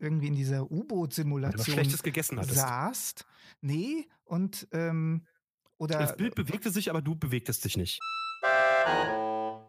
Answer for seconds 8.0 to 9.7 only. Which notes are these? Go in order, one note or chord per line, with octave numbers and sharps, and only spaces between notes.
E6
G4 C5 D5 E5 F5
E2 D#3 F3 G#5 A#5 F#6
A2